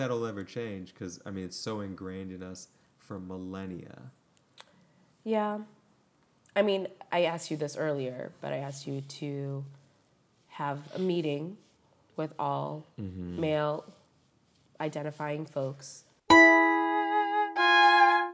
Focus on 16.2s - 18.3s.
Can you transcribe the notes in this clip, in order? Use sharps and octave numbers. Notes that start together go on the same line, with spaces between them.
E4 G#4 B5
F4 G#5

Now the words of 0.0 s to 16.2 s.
that'll ever change because I mean it's so ingrained in us for millennia. Yeah. I mean, I asked you this earlier, but I asked you to have a meeting with all Mm-hmm. male identifying folks.